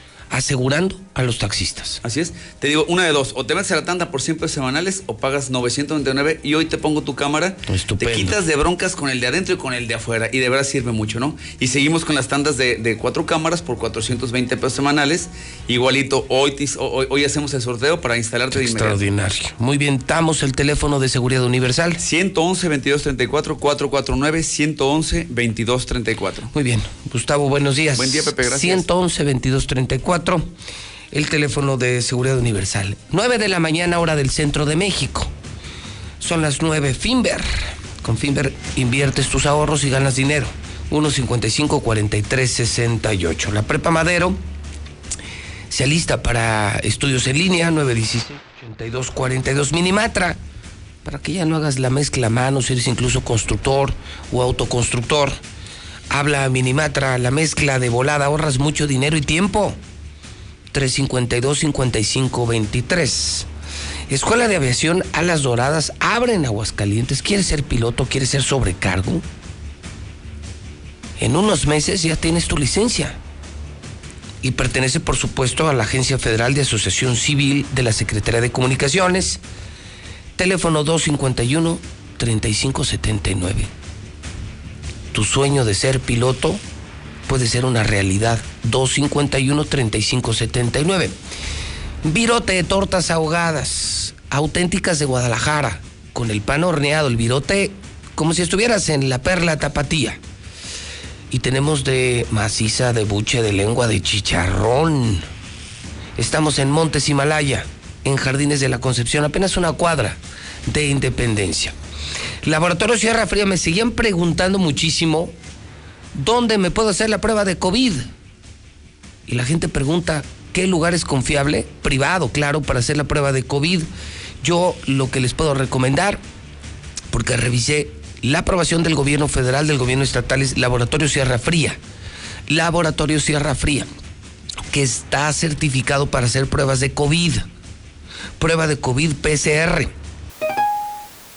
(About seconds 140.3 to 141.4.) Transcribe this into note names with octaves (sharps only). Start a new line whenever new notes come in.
D#5
G5
G#5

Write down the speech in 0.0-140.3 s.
asegurando a los taxistas. Así es. Te digo, una de dos. O te metes a la tanda por 100 pesos semanales o pagas 999 y hoy te pongo tu cámara. Estupendo. Te quitas de broncas con el de adentro y con el de afuera. Y de verdad sirve mucho, ¿no? Y seguimos con las tandas de, de cuatro cámaras por 420 pesos semanales. Igualito, hoy, hoy, hoy hacemos el sorteo para instalarte de. Extraordinario. Muy bien, damos el teléfono de seguridad universal. 111 2234 449 111 2234. Muy bien, Gustavo, buenos días. Buen día, Pepe, gracias. 111 2234 el teléfono de seguridad universal. 9 de la mañana, hora del centro de México. Son las 9. Finver. Con Finver inviertes tus ahorros y ganas dinero. 155 43 68. La Prepa Madero se alista para estudios en línea 916 82 42 Minimatra. Para que ya no hagas la mezcla a mano, si eres incluso constructor o autoconstructor. Habla Minimatra, la mezcla de volada, ahorras mucho dinero y tiempo. 352-5523. Escuela de Aviación Alas Doradas abre en Aguascalientes. ¿Quieres ser piloto? ¿Quieres ser sobrecargo? En unos meses ya tienes tu licencia. Y pertenece, por supuesto, a la Agencia Federal de Asociación Civil de la Secretaría de Comunicaciones. Teléfono 251-3579. Tu sueño de ser piloto puede ser una realidad. 251-3579. Virote de tortas ahogadas, auténticas de Guadalajara, con el pan horneado, el virote, como si estuvieras en la perla tapatía. Y tenemos de maciza, de buche, de lengua, de chicharrón. Estamos en Montes Himalaya, en Jardines de la Concepción, apenas una cuadra de Independencia. Laboratorio Sierra Fría me seguían preguntando muchísimo dónde me puedo hacer la prueba de COVID. Y la gente pregunta, ¿qué lugar es confiable? Privado, claro, para hacer la prueba de COVID. Yo lo que les puedo recomendar, porque revisé la aprobación del gobierno federal, del gobierno estatal, es Laboratorio Sierra Fría. Laboratorio Sierra Fría. que está certificado para hacer pruebas de COVID. Prueba de COVID PCR.